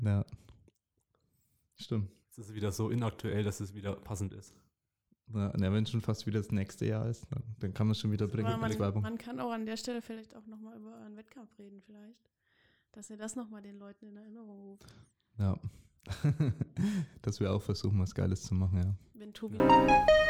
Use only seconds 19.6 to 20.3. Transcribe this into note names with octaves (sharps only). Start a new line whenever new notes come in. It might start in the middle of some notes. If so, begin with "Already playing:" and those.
Already playing: C#3 G3 C4 D#4
A#5
G#5
D#5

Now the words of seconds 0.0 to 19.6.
Ja. Stimmt. Es ist wieder so inaktuell, dass es wieder passend ist. Ja, wenn es schon fast wieder das nächste Jahr ist, dann, dann kann man es schon wieder bringen. Man, man, kann auch an der Stelle vielleicht auch nochmal über einen Wettkampf reden, vielleicht. Dass ihr das nochmal den Leuten in Erinnerung ruft. Ja. Dass wir auch versuchen, was Geiles zu machen, ja. Wenn Tobi Ja.